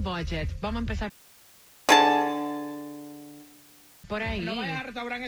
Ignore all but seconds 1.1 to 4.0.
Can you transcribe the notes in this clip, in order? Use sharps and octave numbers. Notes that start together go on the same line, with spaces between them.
D3 G#4 A5